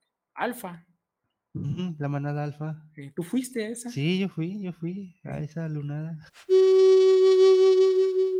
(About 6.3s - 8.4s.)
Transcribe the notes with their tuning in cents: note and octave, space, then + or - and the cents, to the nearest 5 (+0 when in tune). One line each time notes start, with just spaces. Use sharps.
F#4 +35